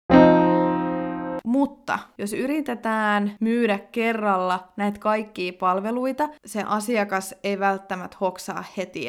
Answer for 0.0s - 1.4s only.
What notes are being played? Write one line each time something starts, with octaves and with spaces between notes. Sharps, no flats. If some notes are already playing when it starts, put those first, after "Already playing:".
F3 C4 D#4